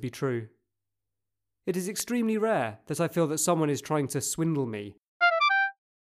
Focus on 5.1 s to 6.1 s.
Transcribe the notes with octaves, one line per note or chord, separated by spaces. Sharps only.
F5
E5
D6
G5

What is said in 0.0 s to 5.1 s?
be true. It is extremely rare that I feel that someone is trying to swindle me